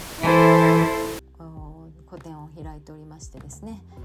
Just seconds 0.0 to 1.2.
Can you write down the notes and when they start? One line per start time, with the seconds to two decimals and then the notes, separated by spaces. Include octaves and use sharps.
0.23 E3 E4 A4 C5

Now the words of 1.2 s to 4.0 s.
個展を開いておりましてですね